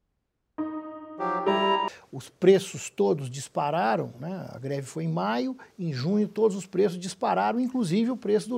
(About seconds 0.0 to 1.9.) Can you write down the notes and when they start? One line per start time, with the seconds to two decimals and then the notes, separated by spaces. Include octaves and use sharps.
0.58 D#4
1.19 F3 F#3 G4
1.46 G3 E4 A#5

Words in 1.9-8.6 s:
Os preços todos dispararam, né? a greve foi em maio, em junho todos os preços dispararam, inclusive o preço do